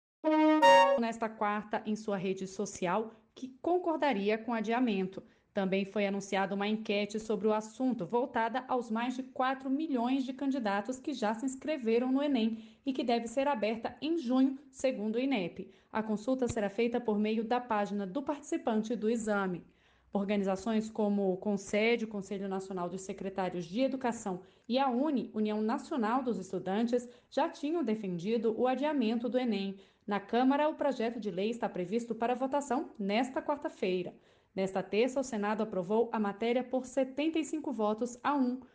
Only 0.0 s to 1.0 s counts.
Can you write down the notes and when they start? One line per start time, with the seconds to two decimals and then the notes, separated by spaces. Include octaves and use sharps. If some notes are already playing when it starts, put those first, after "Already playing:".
0.25 D#4
0.62 C4 C#5 A#5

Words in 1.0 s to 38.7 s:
nesta quarta em sua rede social que concordaria com o adiamento. Também foi anunciada uma enquete sobre o assunto, voltada aos mais de 4 milhões de candidatos que já se inscreveram no Enem e que deve ser aberta em junho, segundo o INEP. A consulta será feita por meio da página do participante do exame. Organizações como o CONSED, o Conselho Nacional dos Secretários de Educação, e a UNE, União Nacional dos Estudantes, já tinham defendido o adiamento do Enem. Na Câmara, o projeto de lei está previsto para votação nesta quarta-feira. Nesta terça, o Senado aprovou a matéria por 75 votos a 1.